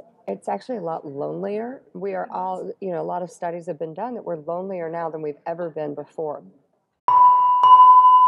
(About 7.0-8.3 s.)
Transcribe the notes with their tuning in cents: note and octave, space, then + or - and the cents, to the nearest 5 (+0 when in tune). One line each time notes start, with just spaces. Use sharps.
B5 +10
B5 +30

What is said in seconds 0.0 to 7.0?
it's actually a lot lonelier. We are all you know a lot of studies have been done that we're lonelier now than we've ever been before.